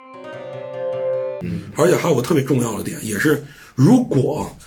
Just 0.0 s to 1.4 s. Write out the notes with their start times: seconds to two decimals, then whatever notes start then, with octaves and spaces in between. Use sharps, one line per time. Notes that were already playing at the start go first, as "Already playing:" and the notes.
Already playing: C4
0.14 F#3
0.24 D#4
0.33 C3 D4
0.53 C3
0.74 F3
0.92 C3
1.13 A3